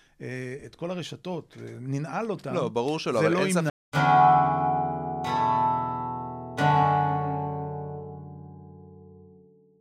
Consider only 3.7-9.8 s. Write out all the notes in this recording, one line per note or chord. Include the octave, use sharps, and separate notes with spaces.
E2 D3 F#3 C#4 E4
B2 A3 E4 A4
F#2 D3 G#3 C#4